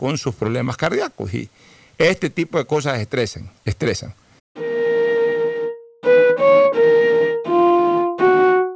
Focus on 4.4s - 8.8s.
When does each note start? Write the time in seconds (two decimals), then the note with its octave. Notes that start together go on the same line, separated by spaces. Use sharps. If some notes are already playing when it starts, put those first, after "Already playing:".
4.61 A#4
6.05 B4
6.40 C#5
6.76 A#4
7.48 F4
8.20 F#4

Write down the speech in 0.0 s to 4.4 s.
con sus problemas cardíacos y este tipo de cosas estresan, estresan.